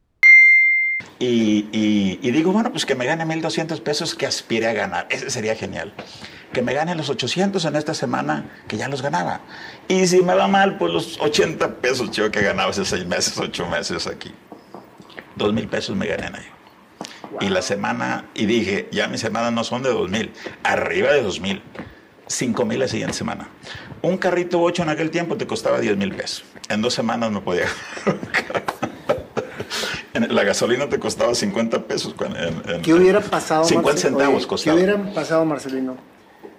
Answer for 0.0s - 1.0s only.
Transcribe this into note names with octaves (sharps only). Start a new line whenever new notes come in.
C7